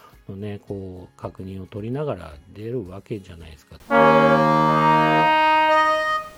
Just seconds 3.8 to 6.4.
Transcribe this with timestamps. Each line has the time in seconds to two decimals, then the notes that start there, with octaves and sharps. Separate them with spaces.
3.91 D#2 A#3 C#4
4.68 D#4
5.69 D#5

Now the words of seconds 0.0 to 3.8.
のね、こう確認を取りながら出るわけじゃないですか。